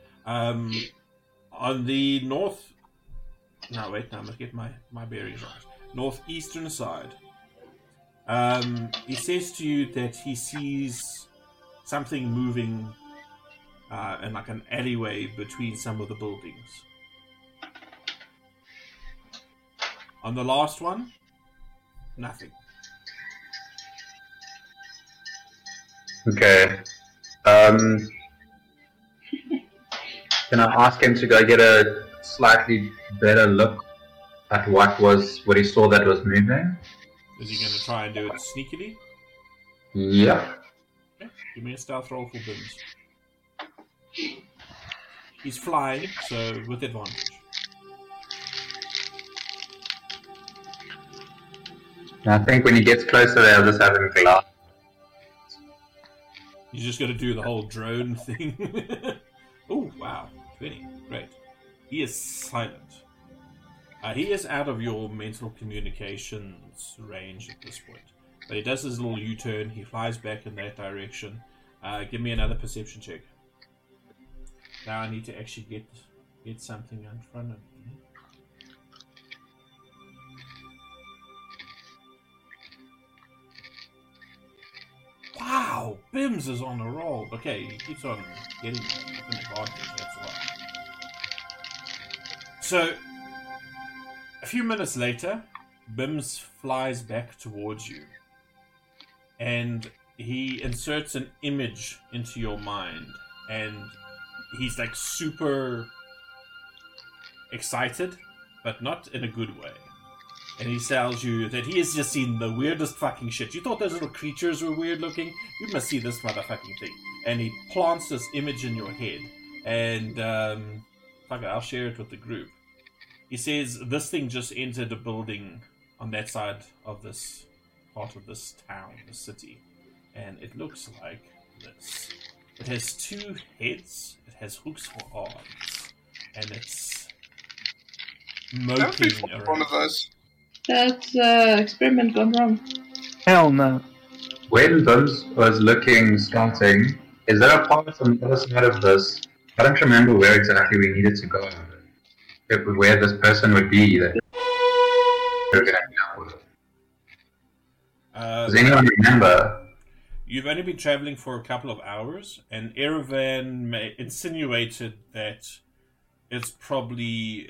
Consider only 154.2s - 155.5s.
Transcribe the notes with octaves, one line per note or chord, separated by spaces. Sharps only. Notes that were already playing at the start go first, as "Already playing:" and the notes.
B4